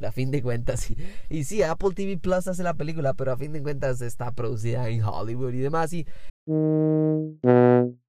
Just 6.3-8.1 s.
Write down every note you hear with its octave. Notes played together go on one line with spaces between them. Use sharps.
D#3
B2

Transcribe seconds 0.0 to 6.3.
a fin de cuentas. Y, y sí, Apple TV Plus hace la película, pero a fin de cuentas está producida en Hollywood y demás. Y